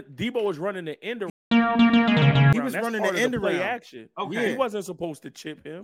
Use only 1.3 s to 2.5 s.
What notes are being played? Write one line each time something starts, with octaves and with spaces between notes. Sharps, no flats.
A#3
A#3
A#3
G#3
D#3
C#3
C#3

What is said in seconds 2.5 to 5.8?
He was That's running part the of end the play around. action. Okay. He wasn't supposed to chip him.